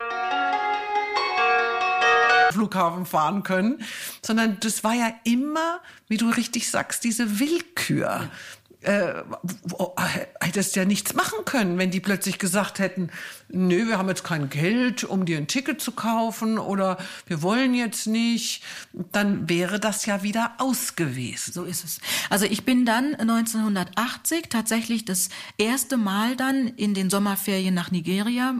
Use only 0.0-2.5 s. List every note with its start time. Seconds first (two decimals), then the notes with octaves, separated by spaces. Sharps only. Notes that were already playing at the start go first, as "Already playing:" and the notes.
Already playing: A#3
0.10 F#4
0.31 C#4
0.53 G#4
0.73 G#4
0.95 G#4
1.16 F#4 C#6
1.37 A#3
1.59 F#4
1.81 F#4
2.01 A#3 D#5
2.23 A#3
2.29 F#5